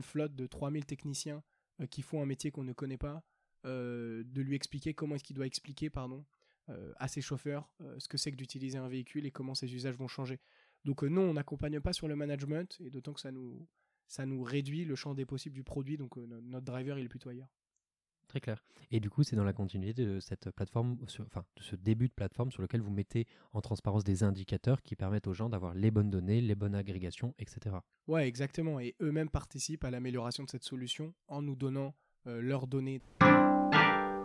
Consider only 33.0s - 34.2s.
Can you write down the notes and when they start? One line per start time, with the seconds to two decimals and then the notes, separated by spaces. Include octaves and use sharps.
33.21 G3 C4 D4 E4
33.72 G4 A#4 B4 E5 F5 A5